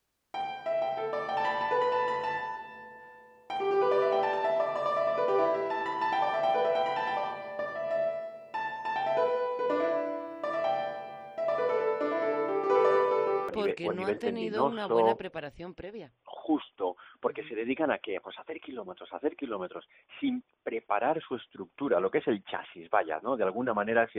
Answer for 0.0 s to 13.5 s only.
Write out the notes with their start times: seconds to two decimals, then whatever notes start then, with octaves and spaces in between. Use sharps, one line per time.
0.34 G5
0.66 E5
0.82 G5
0.97 A4
1.13 D5
1.29 G5
1.37 A5
1.45 B5
1.61 A5
1.71 B4
1.81 B5
1.92 A5
2.08 B5
2.24 A5
3.50 G5
3.60 G4
3.71 G4
3.81 B4
3.91 D5
4.02 E5
4.12 G5
4.23 A5
4.33 A5
4.44 E5
4.60 D5
4.76 D5
4.86 D5
4.96 E5
5.07 D5
5.17 B4
5.28 G4
5.38 E4
5.54 E5
5.70 A5
5.86 B5
6.01 A5
6.12 G5
6.22 D5
6.34 E5
6.43 G5
6.54 B4
6.65 E5
6.75 G5
6.86 B5
6.96 A5
7.07 G5
7.17 D5
7.59 D5
7.75 E5
7.91 E5
8.54 A5
8.85 A5
8.96 G5
9.06 E5
9.17 B4
9.59 B4
9.70 D4
9.80 E4
10.43 D5
10.53 E5
10.64 G5
11.38 E5
11.48 D5
11.58 B4
11.69 A4
11.80 A4
12.01 D4
12.11 E4
12.22 A4
12.32 A4
12.48 G4
12.63 G4
12.70 B4
12.75 A4
12.85 D5
12.95 B4
13.11 A4
13.27 G4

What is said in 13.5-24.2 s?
a nivel, porque no han tenido una buena preparación previa. Justo, porque se dedican a qué? Pues a hacer kilómetros, a hacer kilómetros, sin preparar su estructura, lo que es el chasis, vaya, ¿no? De alguna manera, si